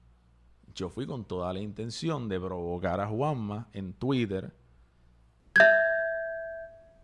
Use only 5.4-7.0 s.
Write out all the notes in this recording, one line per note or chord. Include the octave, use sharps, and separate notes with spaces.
E5 G6 G#6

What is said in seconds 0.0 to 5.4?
Yo fui con toda la intención de provocar a Juanma en Twitter